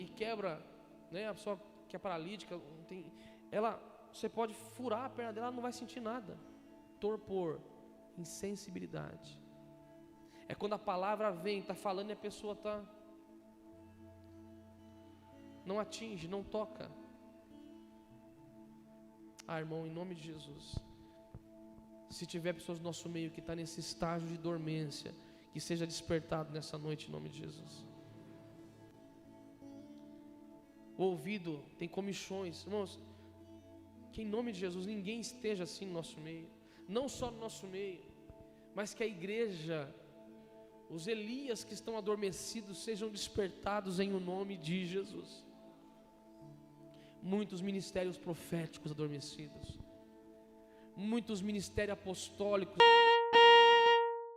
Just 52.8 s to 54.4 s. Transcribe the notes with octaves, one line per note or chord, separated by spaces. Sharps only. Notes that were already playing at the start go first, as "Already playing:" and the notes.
Already playing: A#4
A#4